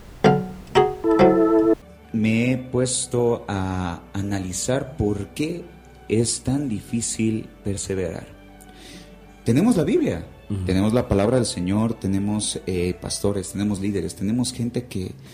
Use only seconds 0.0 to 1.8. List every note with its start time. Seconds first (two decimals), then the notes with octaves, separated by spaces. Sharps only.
0.25 B1 D3 F5
0.76 D#4 F#4 G#4
1.04 E4 A4
1.19 F3 F#3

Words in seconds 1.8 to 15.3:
me he puesto a analizar por qué es tan difícil perseverar. Tenemos la Biblia, tenemos la palabra del Señor, tenemos eh, pastores, tenemos líderes, tenemos gente que,